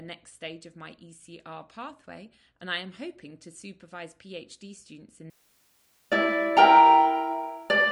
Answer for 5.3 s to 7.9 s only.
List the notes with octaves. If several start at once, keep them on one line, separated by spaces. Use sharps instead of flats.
E4 D5
E4 A#4 G5 A#5
D5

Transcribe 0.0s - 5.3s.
next stage of my ECR pathway, and I am hoping to supervise PhD students in